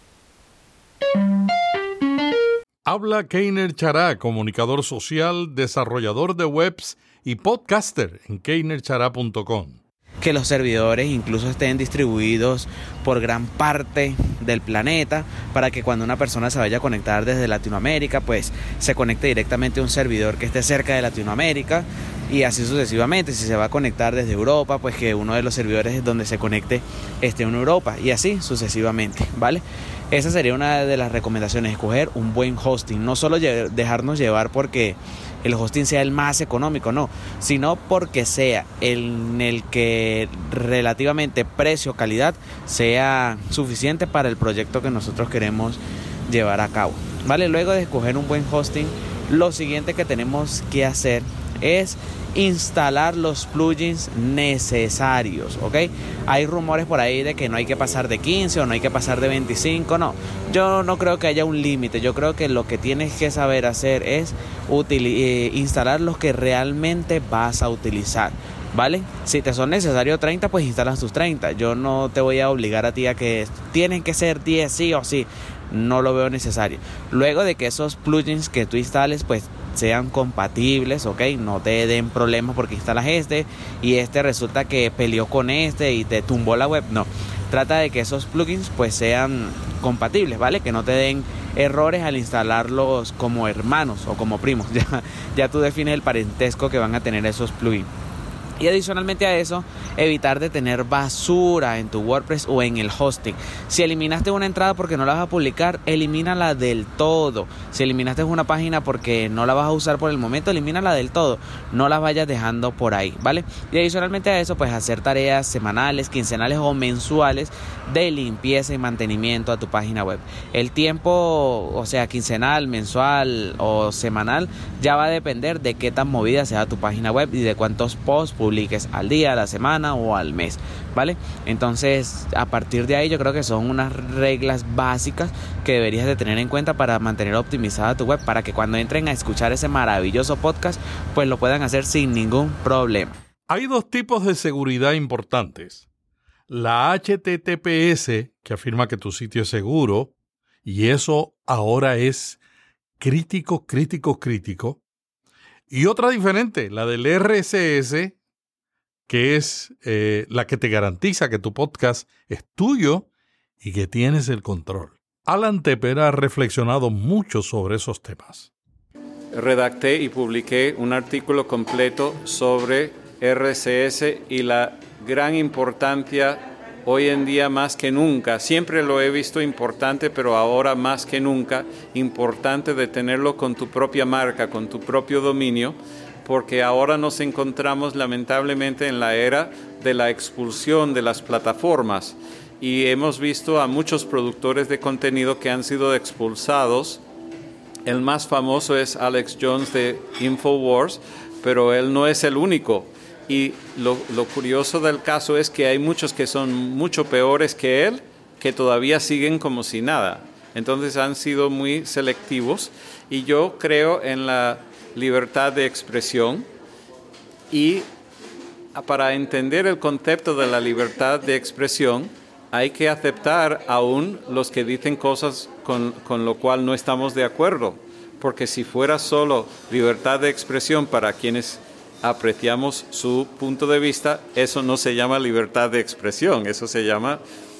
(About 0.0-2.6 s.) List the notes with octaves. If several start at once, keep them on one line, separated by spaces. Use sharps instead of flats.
C#5
G3
F5
G4
C#4
D4
A#4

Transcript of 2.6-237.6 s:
Habla Keiner Chará, comunicador social, desarrollador de webs y podcaster en keinerchará.com que los servidores incluso estén distribuidos por gran parte del planeta para que cuando una persona se vaya a conectar desde Latinoamérica pues se conecte directamente a un servidor que esté cerca de Latinoamérica y así sucesivamente. Si se va a conectar desde Europa pues que uno de los servidores donde se conecte esté en Europa y así sucesivamente vale esa sería una de las recomendaciones escoger un buen hosting. No solo dejarnos llevar porque el hosting sea el más económico, no, sino porque sea en el que relativamente precio-calidad sea suficiente para el proyecto que nosotros queremos llevar a cabo. Vale, luego de escoger un buen hosting, lo siguiente que tenemos que hacer es instalar los plugins necesarios, ¿ok? Hay rumores por ahí de que no hay que pasar de 15 o no hay que pasar de 25, no. Yo no creo que haya un límite, yo creo que lo que tienes que saber hacer es eh, instalar los que realmente vas a utilizar. ¿Vale? Si te son necesarios 30, pues instalas tus 30. Yo no te voy a obligar a ti a que tienen que ser 10 sí o sí. No lo veo necesario. Luego de que esos plugins que tú instales, pues sean compatibles, ok, no te den problemas porque instalas este y este resulta que peleó con este y te tumbó la web, no. Trata de que esos plugins pues sean compatibles, ¿vale? Que no te den errores al instalarlos como hermanos o como primos. Ya, ya tú defines el parentesco que van a tener esos plugins. Y adicionalmente a eso, evitar de tener basura en tu WordPress o en el hosting. Si eliminaste una entrada porque no la vas a publicar, elimínala del todo. Si eliminaste una página porque no la vas a usar por el momento, elimínala del todo. No la vayas dejando por ahí, ¿vale? Y adicionalmente a eso, pues hacer tareas semanales, quincenales o mensuales de limpieza y mantenimiento a tu página web. El tiempo, o sea, quincenal, mensual o semanal, ya va a depender de qué tan movida sea tu página web y de cuántos posts publiques al día, a la semana o al mes, ¿vale? Entonces, a partir de ahí yo creo que son unas reglas básicas que deberías de tener en cuenta para mantener optimizada tu web, para que cuando entren a escuchar ese maravilloso podcast, pues lo puedan hacer sin ningún problema. Hay dos tipos de seguridad importantes. La HTTPS, que afirma que tu sitio es seguro, y eso ahora es crítico, crítico, crítico. Y otra diferente, la del RSS, que es eh, la que te garantiza que tu podcast es tuyo y que tienes el control. Alan Tepper ha reflexionado mucho sobre esos temas. Redacté y publiqué un artículo completo sobre RSS y la gran importancia hoy en día más que nunca. Siempre lo he visto importante, pero ahora más que nunca importante de tenerlo con tu propia marca, con tu propio dominio porque ahora nos encontramos lamentablemente en la era de la expulsión de las plataformas y hemos visto a muchos productores de contenido que han sido expulsados. El más famoso es Alex Jones de Infowars, pero él no es el único. Y lo, curioso del caso es que hay muchos que son mucho peores que él, que todavía siguen como si nada. Entonces han sido muy selectivos y yo creo en la libertad de expresión y para entender el concepto de la libertad de expresión hay que aceptar aún los que dicen cosas con, con lo cual no estamos de acuerdo, porque si fuera solo libertad de expresión para quienes apreciamos su punto de vista, eso no se llama libertad de expresión, eso se llama